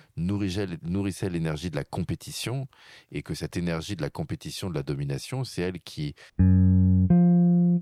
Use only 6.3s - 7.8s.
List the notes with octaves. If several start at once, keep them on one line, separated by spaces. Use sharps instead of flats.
F#2
F3